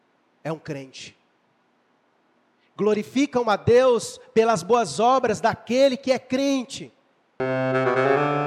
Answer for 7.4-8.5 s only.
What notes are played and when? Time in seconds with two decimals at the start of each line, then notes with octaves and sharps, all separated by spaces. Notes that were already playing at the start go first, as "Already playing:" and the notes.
Already playing: C3
7.74 C3
7.85 B2
7.96 C3
8.06 C#3
8.16 D3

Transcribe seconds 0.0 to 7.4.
é um crente. Glorificam a Deus pelas boas obras daquele que é crente.